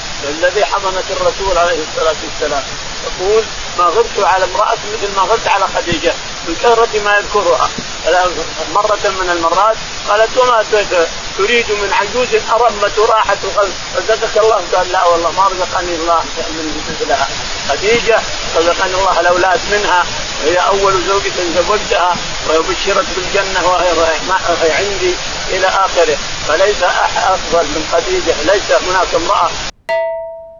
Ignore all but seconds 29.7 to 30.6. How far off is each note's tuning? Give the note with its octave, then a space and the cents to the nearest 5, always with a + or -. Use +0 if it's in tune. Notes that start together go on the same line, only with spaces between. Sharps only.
E5 +0 A#5 -5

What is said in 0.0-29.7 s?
الذي حضنت الرسول عليه الصلاة والسلام. يقول ما غبت على امرأة مثل ما غبت على خديجة من كثرة ما يذكرها. مرة من المرات قالت وما تريد من عجوز أرمت راحة رزقك الله قال لا والله ما رزقني الله من مثلها خديجة رزقني الله الأولاد منها. وهي أول زوجة زوجتها وبشرت بالجنة وهي عندي إلى آخره. فليس أفضل من خديجة ليس هناك امرأة